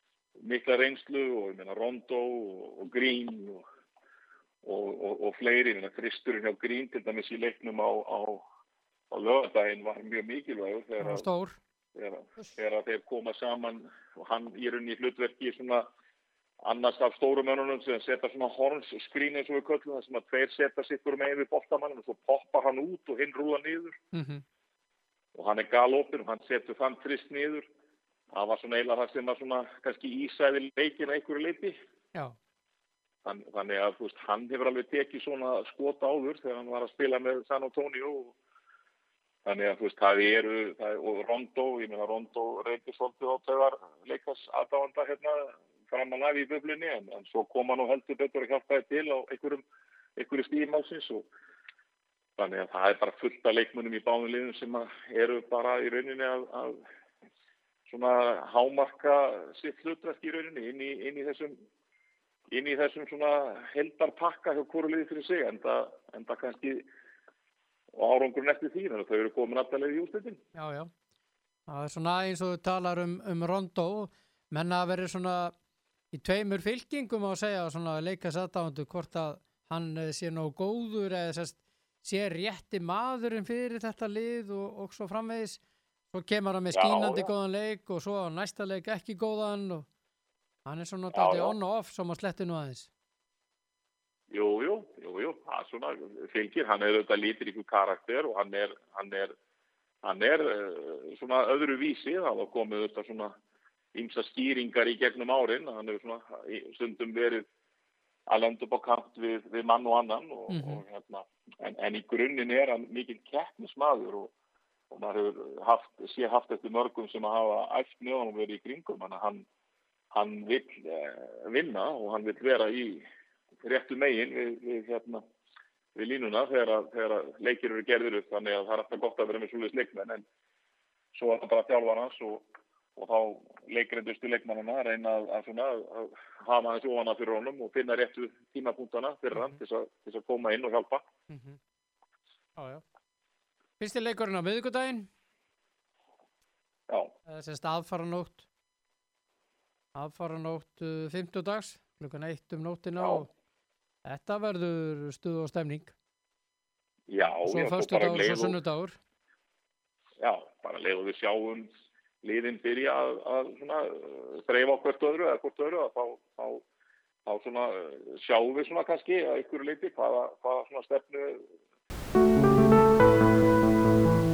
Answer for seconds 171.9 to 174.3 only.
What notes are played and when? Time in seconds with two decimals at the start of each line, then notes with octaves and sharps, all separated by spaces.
172.15 A3 F#4
172.37 C#3
172.44 G4
172.58 A3
172.72 A4
172.79 A3
173.00 A2 B4
173.21 A2
173.42 A2
173.63 A2
173.85 A2
174.05 E3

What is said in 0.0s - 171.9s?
mikla reynslu og ég meina Rondo og, og Green og, og, og fleiri, ég meina Kristurinn hjá Green til dæmis í leiknum á, á, á lögadaginn var mjög mikilvægur þegar þegar, þegar þeir koma saman og hann í rauninni hlutverki svona annars af stórum mönnunum sem setja svona horns skrín eins og við köllum það sem að tveir setja sittur með við boltamannum og svo poppar hann út og hinn rúla niður. Mm og hann er galopin og hann setur þann trist niður það var svona eiginlega það sem var svona kannski ísæði leikin að einhverju leiti Þann, þannig að veist, hann hefur alveg tekið svona skota áður þegar hann var að spila með San Antonio þannig að veist, það eru það og Rondo, ég meina Rondo reyndir svolítið á þegar leikas aðdáanda hérna fram að næfi í bublunni en, en svo kom hann og heldur betur að hjálpa þið til á einhverjum, einhverju stímálsins og þannig að það er bara fullt af leikmunum í báðum liðum sem eru bara í rauninni að, að svona hámarka sitt hlutverk í rauninni inn í, inn í þessum inn í þessum svona heldarpakka hjá hverju liði fyrir sig en það, en það kannski árangurinn eftir því þannig að þau eru komin alltaf í úrslitin. Já, já. Það er svona eins og þú talar um, um Rondo, menn að verið svona í tveimur fylkingum á að segja svona leikas aðdáðandu hvort að hann sé nóg góður eða sest, sé rétti maðurinn fyrir þetta lið og, og svo framvegis svo kemur hann með skínandi já. góðan leik og svo næsta leik ekki góðan og hann er svona já. on og off sem að sletti nú aðeins Jú, jú, jú, jú, það er svona fylgir, hann er auðvitað lítir ykkur karakter og hann er, hann er, hann er uh, svona öðru vísi, það var komið auðvitað svona ymsa skýringar í gegnum árin, hann hefur svona stundum verið að lenda upp á kant við, við mann og annan og, Mhm. og hérna, en, en í grunninn er hann mikil keppnismadur og, og maður hefur haft, sé haft eftir mörgum sem að hafa æft með honum verið í kringum, hann, hann, hann vill uh, vinna og hann vill vera í réttu megin við, við, hérna, við línuna þegar, þegar leikir eru gerðir upp. Þannig að það er alltaf gott að vera með svolítið leikmenn en svo er það bara þjálfar hans og, og þá leikrendustu leikmannina að reyna að, að, svona, að hafa hans ofana fyrir honum og finna réttu tímapunktana fyrir hann til þess að, til þess að koma inn og hjálpa. Mm -hmm. Já, já Fyrsti leikurinn á miðvikudaginn. Já, eða sérst aðfaranótt. Aðfaranótt uh, 50 dags klukkan eitt um nóttina og þetta verður stuð og stemning. Já, svo já, förstu bara dagur, leið svo sunnudagur. Já, bara leið og við sjáum liðin byrja að, að svona, uh, þreifa á hvert öðru eða hvort öðru að þá, þá, þá svona, uh, sjáum við svona kannski að ykkur leiti hvaða, hvaða svona stefnu